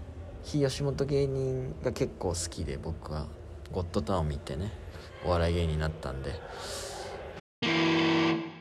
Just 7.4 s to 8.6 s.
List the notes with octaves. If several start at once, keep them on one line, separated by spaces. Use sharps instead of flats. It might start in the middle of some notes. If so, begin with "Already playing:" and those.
E3 A#3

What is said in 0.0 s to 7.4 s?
非吉本芸人が結構好きで僕はゴッドタウンを見てねお笑い芸人になったんで